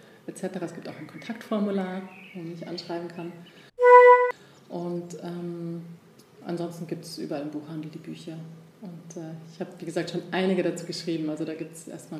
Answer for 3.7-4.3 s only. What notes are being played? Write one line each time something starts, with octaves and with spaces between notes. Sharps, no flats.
B4